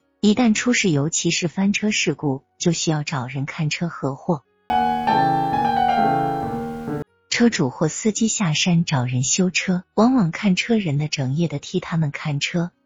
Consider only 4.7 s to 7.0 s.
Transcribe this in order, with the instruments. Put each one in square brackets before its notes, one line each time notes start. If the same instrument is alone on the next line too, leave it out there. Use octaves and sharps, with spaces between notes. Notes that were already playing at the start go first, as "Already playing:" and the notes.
Already playing: [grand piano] D#2 F#5 G#5
C#3 E3 A3 G5 A5
D#2 G#5
G5
F#5
F5 G5
C#3 E3 A3
D#2
D3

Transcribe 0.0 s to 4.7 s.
一旦出事，尤其是翻车事故，就需要找人看车合货。